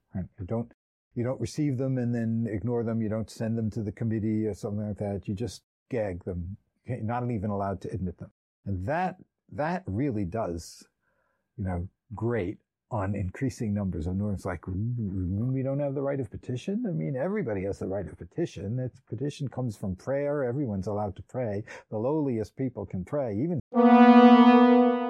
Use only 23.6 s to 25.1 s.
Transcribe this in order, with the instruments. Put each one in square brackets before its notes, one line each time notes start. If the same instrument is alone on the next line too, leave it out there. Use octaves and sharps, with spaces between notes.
[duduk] A#3 [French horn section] B3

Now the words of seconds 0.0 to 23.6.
right. You don't you don't receive them and then ignore them. You don't send them to the committee or something like that. You just gag them. You're not even allowed to admit them. And that that really does, you know, grate on increasing numbers of Northerners. Like, we don't have the right of petition. I mean, everybody has the right of petition. It's petition comes from prayer. Everyone's allowed to pray. The lowliest people can pray. Even